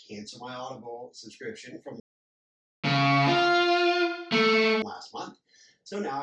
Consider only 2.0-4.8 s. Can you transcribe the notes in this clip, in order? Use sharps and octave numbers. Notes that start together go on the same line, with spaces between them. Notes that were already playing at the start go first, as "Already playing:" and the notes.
C#3
F4
A3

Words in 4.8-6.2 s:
last month. So now